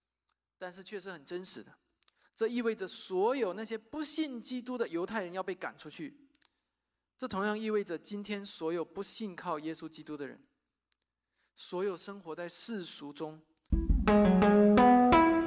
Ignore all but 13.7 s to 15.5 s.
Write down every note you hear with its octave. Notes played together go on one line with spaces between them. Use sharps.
E4
C#4
F#3
G#3
F#3
G#3
B3
E4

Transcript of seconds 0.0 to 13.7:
但是却是很真实的。这意味着所有那些不信基督的犹太人要被赶出去，这同样意味着今天所有不信靠耶稣基督的人。所有生活在世俗中、